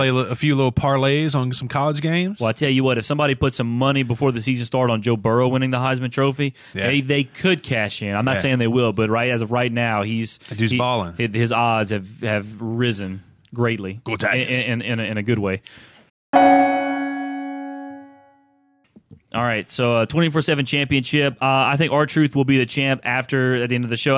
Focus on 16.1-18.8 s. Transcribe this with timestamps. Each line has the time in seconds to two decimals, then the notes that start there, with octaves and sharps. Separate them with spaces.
16.33 C#4 F#5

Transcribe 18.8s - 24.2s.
All right, so twenty four seven championship. Uh, I think R-Truth will be the champ after at the end of the show.